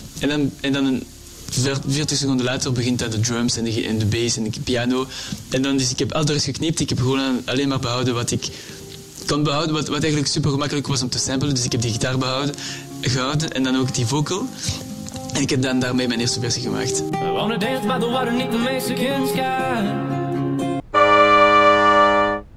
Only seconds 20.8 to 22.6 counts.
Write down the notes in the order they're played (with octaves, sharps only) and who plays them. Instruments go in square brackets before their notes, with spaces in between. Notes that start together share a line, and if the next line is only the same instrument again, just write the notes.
[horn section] G#2 D5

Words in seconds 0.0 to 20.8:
En dan, en dan 40 seconden later begint dat de drums en de, en de bass en de piano. En dan dus ik heb al de rest geknipt. Ik heb gewoon alleen maar behouden wat ik kon behouden, wat, wat eigenlijk super gemakkelijk was om te samplen. Dus ik heb die gitaar behouden, gehouden en dan ook die vocal. En ik heb dan daarmee mijn eerste versie gemaakt. I wanna dance by the water neath the Mexican sky.